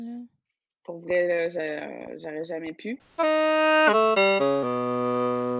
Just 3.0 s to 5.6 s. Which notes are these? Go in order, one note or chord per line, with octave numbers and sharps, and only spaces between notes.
E4
D#4
G#3
A3
G3
C#3
B2